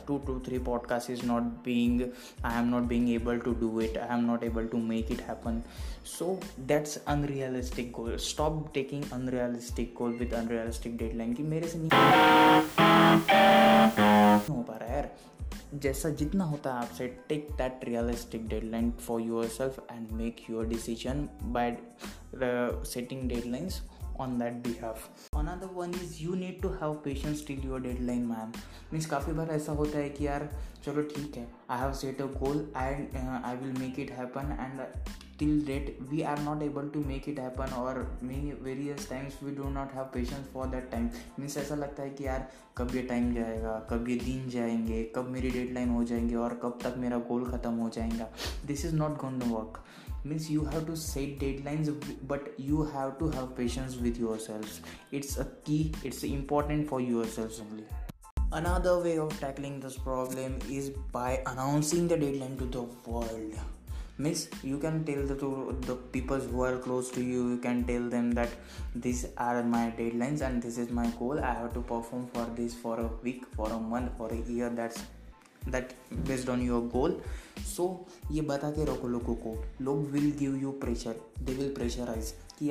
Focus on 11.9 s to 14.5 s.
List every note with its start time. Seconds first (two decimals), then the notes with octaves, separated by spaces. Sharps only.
11.92 C#3 E3 A3 C4
12.11 D#4 A#4 C5 F#5
12.79 E3 G#3
13.30 A3 D5 D#5 G5
13.98 G#2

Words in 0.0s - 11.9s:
Two two three podcast is not being I am not being able to do it I am not able to make it happen so that's unrealistic goal stop taking unrealistic goal with unrealistic deadline कि मेरे से नहीं